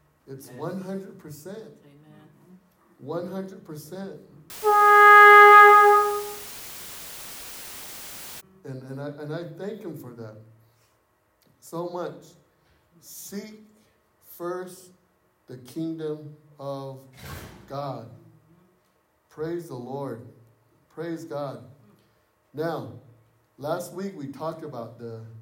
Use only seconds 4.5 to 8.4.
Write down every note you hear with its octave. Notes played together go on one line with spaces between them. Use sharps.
G#4